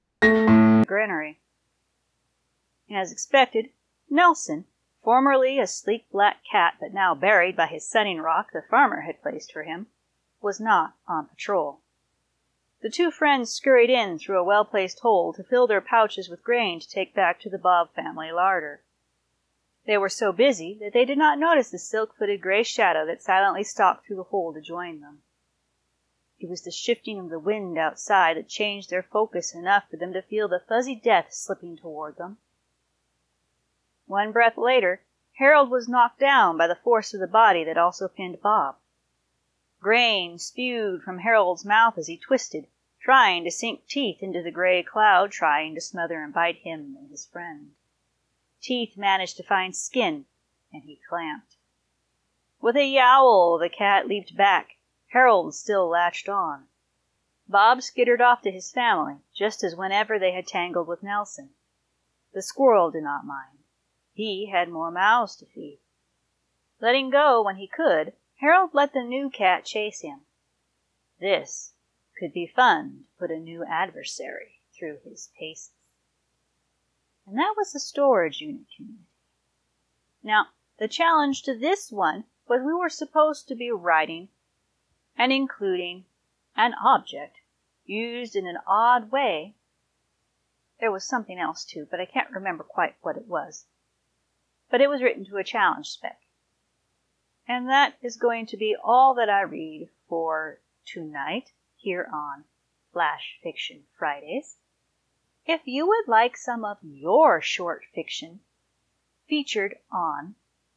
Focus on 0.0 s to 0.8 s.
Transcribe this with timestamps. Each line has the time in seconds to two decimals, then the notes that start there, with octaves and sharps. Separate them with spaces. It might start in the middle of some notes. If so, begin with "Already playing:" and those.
0.22 A3 A#6
0.47 A2